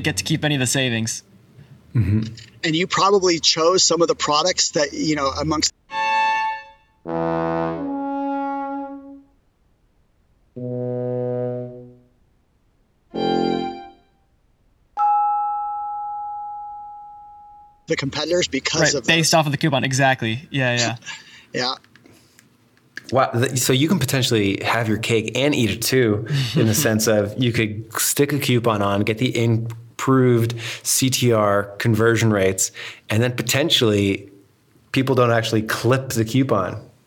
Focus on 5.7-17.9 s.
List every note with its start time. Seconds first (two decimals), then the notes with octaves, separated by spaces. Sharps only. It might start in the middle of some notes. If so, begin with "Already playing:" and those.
5.92 C#5 A5
7.06 E2
7.78 C#4
10.57 B2
13.13 F1 F4 G5
14.97 G#5 E6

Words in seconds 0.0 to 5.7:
get to keep any of the savings. and you probably chose some of the products that you know amongst